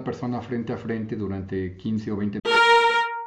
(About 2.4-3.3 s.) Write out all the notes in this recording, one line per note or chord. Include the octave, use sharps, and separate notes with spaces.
A#4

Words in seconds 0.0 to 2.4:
persona frente a frente durante 15 o 20